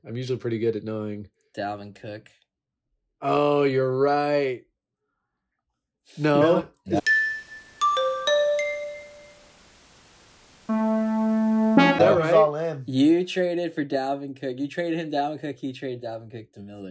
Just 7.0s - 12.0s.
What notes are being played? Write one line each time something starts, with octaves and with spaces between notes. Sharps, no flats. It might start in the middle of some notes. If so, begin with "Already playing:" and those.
A6
D6
C5
D5
C7
A3
F3 C#4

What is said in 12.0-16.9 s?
that right? all in. You traded for Dalvin Cook. You traded him Dalvin Cook. He traded Dalvin Cook to Miller.